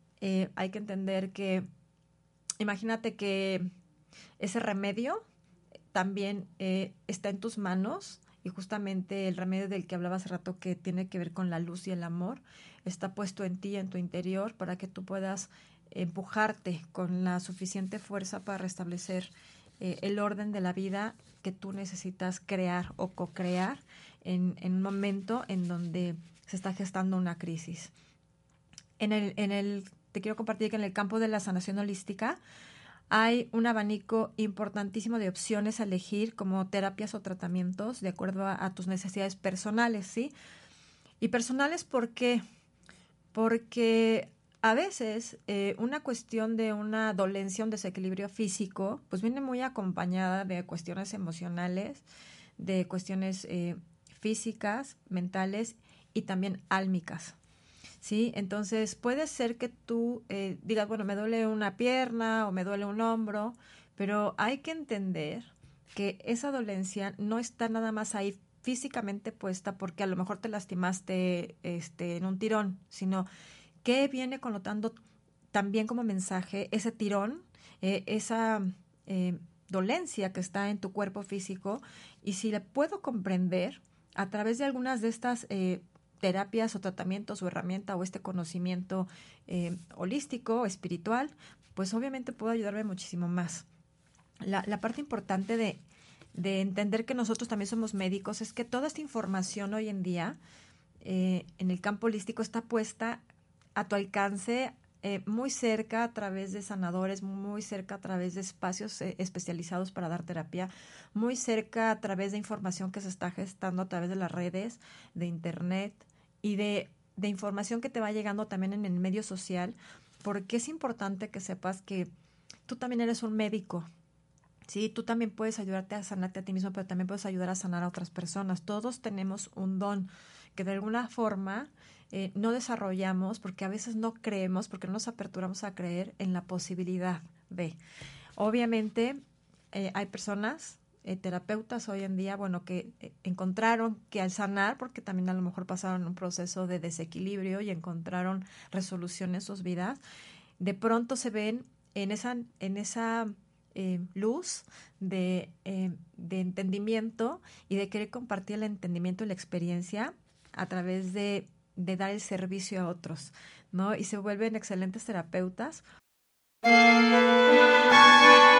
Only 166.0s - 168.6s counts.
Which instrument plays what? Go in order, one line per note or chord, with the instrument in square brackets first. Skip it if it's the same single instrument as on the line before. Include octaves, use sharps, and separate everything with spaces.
[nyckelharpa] A#3 A4 [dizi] F5
[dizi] B4
[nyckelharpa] B3 D4
[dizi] G#5 [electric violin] A5 C#6
[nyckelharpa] D4 B4